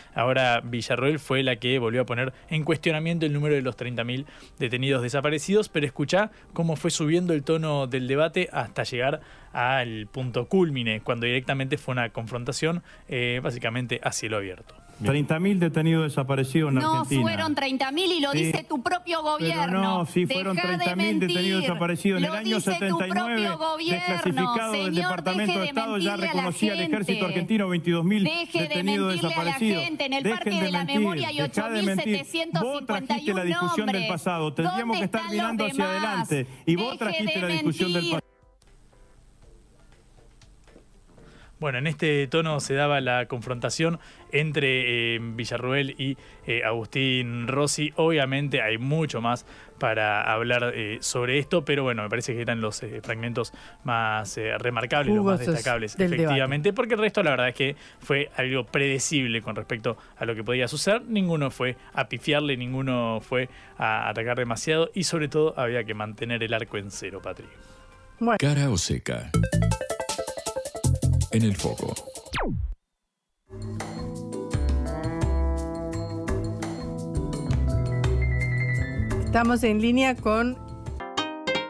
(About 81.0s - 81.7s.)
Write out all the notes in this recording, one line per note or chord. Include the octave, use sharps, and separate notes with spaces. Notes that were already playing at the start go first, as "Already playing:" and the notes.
Already playing: G3 C4 F4
D#4 D#5
C5
A#4